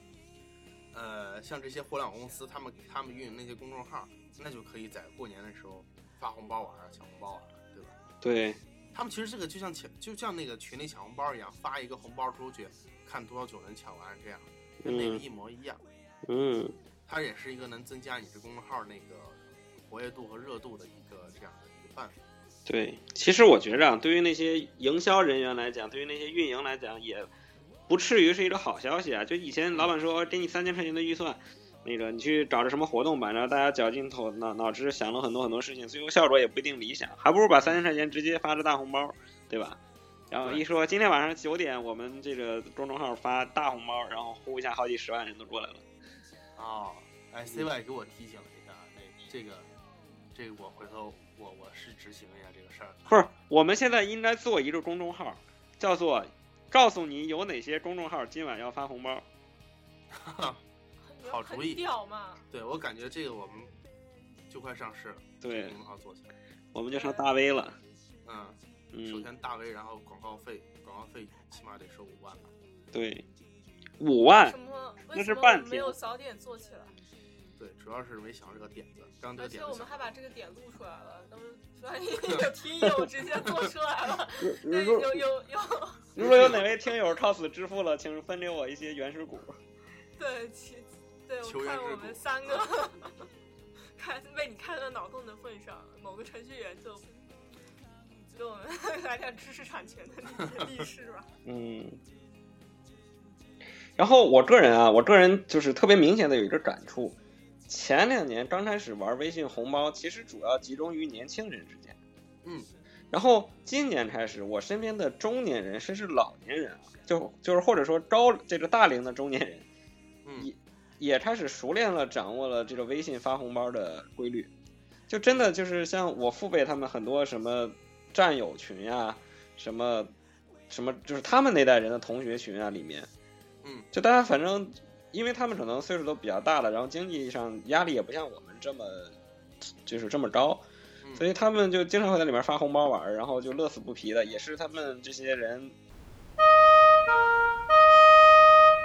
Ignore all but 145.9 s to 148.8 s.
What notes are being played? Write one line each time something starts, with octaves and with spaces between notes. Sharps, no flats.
D#5
A#4
D#5